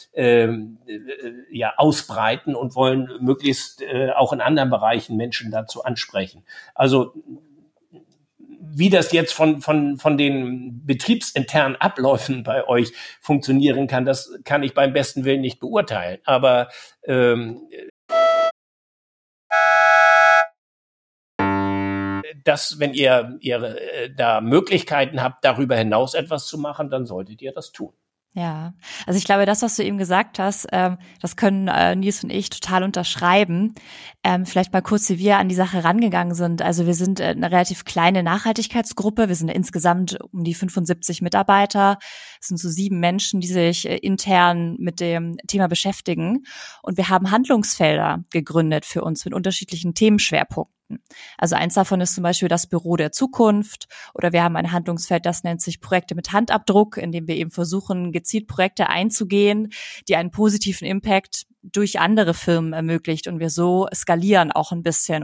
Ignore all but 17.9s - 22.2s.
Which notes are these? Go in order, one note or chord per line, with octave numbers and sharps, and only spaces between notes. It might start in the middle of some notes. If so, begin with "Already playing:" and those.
E5
E5 F#5 G#5
G2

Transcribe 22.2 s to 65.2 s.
das, wenn ihr, ihr äh, da Möglichkeiten habt, darüber hinaus etwas zu machen, dann solltet ihr das tun. Ja, also ich glaube, das, was du eben gesagt hast, ähm, das können äh, Nils und ich total unterschreiben. Ähm, vielleicht mal kurz, wie wir an die Sache rangegangen sind. Also wir sind äh, eine relativ kleine Nachhaltigkeitsgruppe. Wir sind insgesamt um die 75 Mitarbeiter. Es sind so sieben Menschen, die sich äh, intern mit dem Thema beschäftigen. Und wir haben Handlungsfelder gegründet für uns mit unterschiedlichen Themenschwerpunkten. Also eins davon ist zum Beispiel das Büro der Zukunft oder wir haben ein Handlungsfeld, das nennt sich Projekte mit Handabdruck, in dem wir eben versuchen, gezielt Projekte einzugehen, die einen positiven Impact durch andere Firmen ermöglicht und wir so skalieren auch ein bisschen